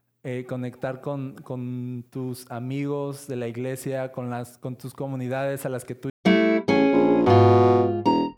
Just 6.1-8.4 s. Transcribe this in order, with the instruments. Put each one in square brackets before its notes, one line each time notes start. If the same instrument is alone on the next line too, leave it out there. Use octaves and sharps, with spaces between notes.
[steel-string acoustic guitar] G3 A3 E4
[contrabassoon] A1 [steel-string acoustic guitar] C#4 G#4
[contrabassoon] A#1
[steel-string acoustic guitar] G#2 F4 [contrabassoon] B2
[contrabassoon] E1 [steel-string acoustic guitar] A#5